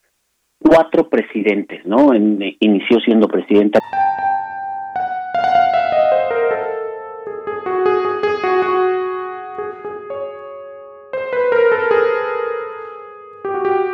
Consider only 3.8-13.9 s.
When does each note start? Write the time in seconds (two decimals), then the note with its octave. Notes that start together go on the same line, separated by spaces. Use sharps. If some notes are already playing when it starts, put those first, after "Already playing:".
Already playing: A5 A#5
3.93 G5
4.19 G5
4.96 F#5
5.35 F5
5.44 F#5
5.55 F5
5.74 E5
5.92 D#5
6.12 C5
6.31 A#4
6.51 A4
7.27 G#4
7.47 G#4
7.66 F#4
7.86 G#4
8.05 G#4
8.23 G#4
8.44 F#4
8.62 F#4
9.58 G#4
9.85 G#4
10.10 C#5
11.13 C5
11.33 B4
11.52 A#4
11.72 A4
11.91 G#4
13.45 G4
13.54 F#4
13.65 G4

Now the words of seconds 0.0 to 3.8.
cuatro presidentes, ¿no? inició siendo presidenta